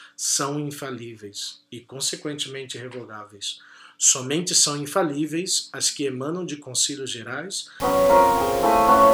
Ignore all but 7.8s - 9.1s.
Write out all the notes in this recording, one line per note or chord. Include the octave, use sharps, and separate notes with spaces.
F#3 B3 C#4
C4 F4 A#4 C#5
G#4 G5
A3 E4 F5 G#5
A3 C#4 F#4 B4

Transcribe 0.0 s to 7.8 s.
são infalíveis e, consequentemente, revogáveis. Somente são infalíveis as que emanam de concílios gerais,